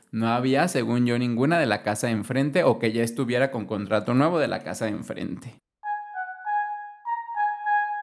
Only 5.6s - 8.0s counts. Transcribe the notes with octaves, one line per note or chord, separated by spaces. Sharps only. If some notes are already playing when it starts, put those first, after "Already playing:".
G#5
F#5
G#5
A#5
G#5
G#5